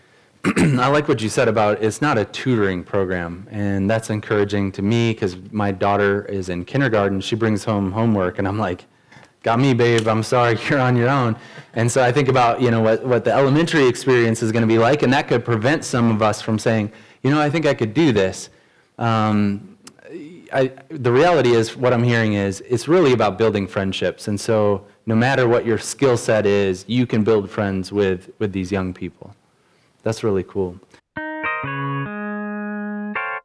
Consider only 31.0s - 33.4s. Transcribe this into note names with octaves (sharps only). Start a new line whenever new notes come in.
D#4
A#4 C5 D#5
C#3 B4 C#5
G#3
A4 C5 C#5 F5 G5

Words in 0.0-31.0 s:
I like what you said about it's not a tutoring program, and that's encouraging to me because my daughter is in kindergarten. She brings home homework, and I'm like, "Got me, babe. I'm sorry, you're on your own." And so I think about you know what what the elementary experience is going to be like, and that could prevent some of us from saying, "You know, I think I could do this." Um, I, the reality is, what I'm hearing is, it's really about building friendships, and so no matter what your skill set is, you can build friends with with these young people. That's really cool.